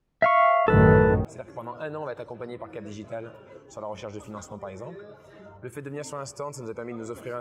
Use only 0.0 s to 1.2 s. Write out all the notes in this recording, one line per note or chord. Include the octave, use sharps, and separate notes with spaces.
E5 F5 C#6
A1 F#2 D#3 A4 B4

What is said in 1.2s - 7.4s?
C'est-à-dire que pendant un an, on va être accompagné par Cap Digital sur la recherche de financement par exemple. Le fait de venir sur un stand, ça nous a permis de nous offrir un